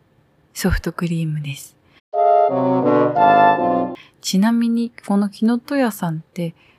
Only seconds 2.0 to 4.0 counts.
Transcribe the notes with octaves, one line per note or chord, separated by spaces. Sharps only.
G#4 A4 D#5 F5
C3 F#3
B2 D3
G#1 D3 F5 A5
B1 G2 C4 F4